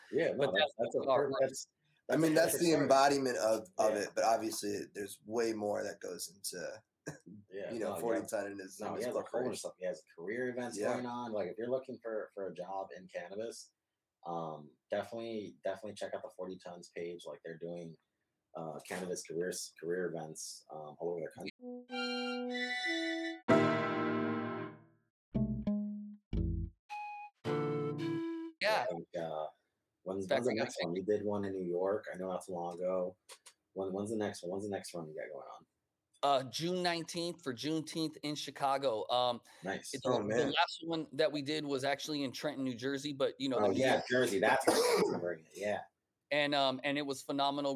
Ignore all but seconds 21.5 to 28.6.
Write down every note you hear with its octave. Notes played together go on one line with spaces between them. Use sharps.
B3
B3 G5 F6
F#5 A6 B6
E4
A1 A#2 D#3 G4 E5
B1 C3 G#3 A3
G#3
G#1 E2
G#5
A#2 D3 E3 A4
E4